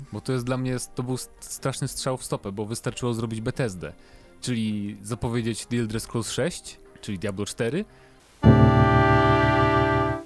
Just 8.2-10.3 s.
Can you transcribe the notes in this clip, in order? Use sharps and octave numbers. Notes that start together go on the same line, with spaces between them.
D2 A2 C3 D4 E4 G4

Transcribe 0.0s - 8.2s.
Bo to jest dla mnie, to był st- straszny strzał w stopę, bo wystarczyło zrobić Bethesdę. Czyli zapowiedzieć The Elder Scrolls 6, czyli Diablo 4